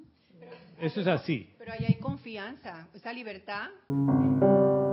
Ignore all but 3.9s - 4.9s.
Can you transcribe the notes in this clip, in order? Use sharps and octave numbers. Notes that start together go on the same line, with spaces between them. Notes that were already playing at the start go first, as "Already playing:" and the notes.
Already playing: C#3
G#1
G3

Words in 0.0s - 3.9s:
Eso es así. Pero ahí hay confianza, esa libertad